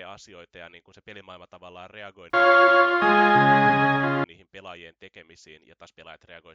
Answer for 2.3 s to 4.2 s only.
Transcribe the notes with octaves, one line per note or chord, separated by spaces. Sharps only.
F4 C#5 F5
F4
G#3 D#5 G#5
C#3
C#3
F4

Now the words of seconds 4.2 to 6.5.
niihin pelaajien tekemisiin ja taas pelaajat reagoi